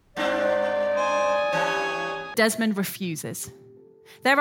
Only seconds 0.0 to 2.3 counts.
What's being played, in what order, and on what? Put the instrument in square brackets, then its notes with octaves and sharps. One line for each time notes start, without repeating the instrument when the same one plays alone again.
[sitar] G2 C4 D4 [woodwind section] D5
[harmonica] C5 [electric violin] G#5 D#6
[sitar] G2 E3 [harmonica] C#5